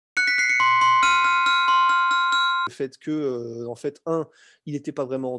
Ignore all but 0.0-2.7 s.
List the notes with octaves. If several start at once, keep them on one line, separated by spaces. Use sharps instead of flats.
F#6 C#7
B6
F#6 C7
C#7
C6
C6
F6 D#7
F6
F6
C6
F6
F6
F6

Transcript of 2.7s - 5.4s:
fait que, euh, en fait, un, il n'était pas vraiment en